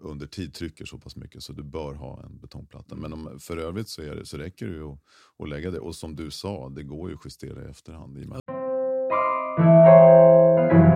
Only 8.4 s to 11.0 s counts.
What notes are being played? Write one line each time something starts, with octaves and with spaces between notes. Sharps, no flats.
C4
D#5 B5 C6 D6 F6
E3 A3 E4
G#4 C5 C#5 G5 A#5
B3 F5
F1 F#2 E3 E4 G#5 B6